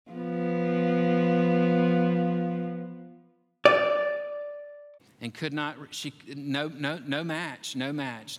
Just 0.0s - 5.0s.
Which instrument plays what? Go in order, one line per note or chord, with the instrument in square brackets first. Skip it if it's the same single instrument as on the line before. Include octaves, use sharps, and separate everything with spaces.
[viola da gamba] F3 B3
[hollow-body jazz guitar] D5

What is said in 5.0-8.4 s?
and could not, she, no, no, no match, no match,